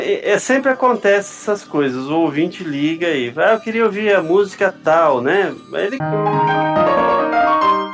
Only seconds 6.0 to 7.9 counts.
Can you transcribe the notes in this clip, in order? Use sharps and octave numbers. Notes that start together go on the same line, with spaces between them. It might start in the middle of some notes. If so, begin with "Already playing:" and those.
Already playing: D#3
G#3
G#5
D#3 A#5
G5
D#4
G5
F3 D#5
C#5
A#3 C#5
C#5
D#4 D#5
F5
D#4
C#6
G3 C6